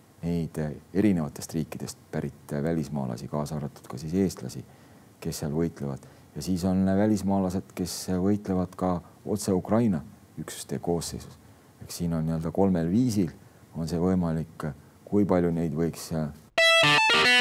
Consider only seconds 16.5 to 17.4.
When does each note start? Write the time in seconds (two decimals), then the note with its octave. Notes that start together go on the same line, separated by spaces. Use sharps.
16.58 E5
16.84 D3
16.98 A5
17.10 G4 A#4
17.25 B3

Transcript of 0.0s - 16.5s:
neid erinevatest riikidest pärit välismaalasi, kaasa arvatud ka siis eestlasi, kes seal võitlevad ja siis on välismaalased, kes võitlevad ka otse Ukraina üksuste koosseisus. eks siin on nii-öelda kolmel viisil on see võimalik, kui palju neid võiks